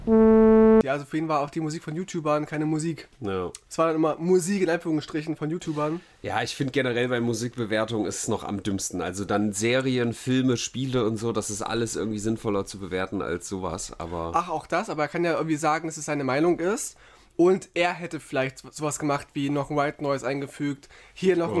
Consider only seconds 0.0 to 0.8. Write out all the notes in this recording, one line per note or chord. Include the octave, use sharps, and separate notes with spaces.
A3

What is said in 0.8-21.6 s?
Ja, also für ihn war auch die Musik von YouTubern keine Musik. Ja. Es war dann immer Musik in Anführungsstrichen von YouTubern. Ja, ich finde generell bei Musikbewertung ist es noch am dümmsten. Also dann Serien, Filme, Spiele und so, das ist alles irgendwie sinnvoller zu bewerten als sowas. Aber Ach, auch das, aber er kann ja irgendwie sagen, dass es seine Meinung ist. Und er hätte vielleicht sowas gemacht wie noch ein White Noise eingefügt, hier noch oder